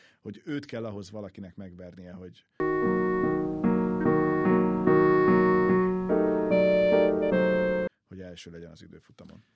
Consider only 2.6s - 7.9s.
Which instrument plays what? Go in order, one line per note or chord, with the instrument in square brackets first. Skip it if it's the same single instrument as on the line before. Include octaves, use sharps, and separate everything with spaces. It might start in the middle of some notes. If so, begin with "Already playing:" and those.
Already playing: [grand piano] D#3 [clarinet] F#4
[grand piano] F#3 A#3
D#3
F#3 A#3
[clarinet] D#4
[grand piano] D#3 [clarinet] F#4
[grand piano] F#3 A#3
[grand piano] D#3 [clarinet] F#4
[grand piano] F#3 A#3
F#3
A3 D#4 G4 A#4
[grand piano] F#3 [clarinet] D5
[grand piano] A3 D#4 G4 A#4
[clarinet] D5
[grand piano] F#3 [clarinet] C5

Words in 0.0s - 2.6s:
hogy őt kell ahhoz valakinek megvernie, hogy,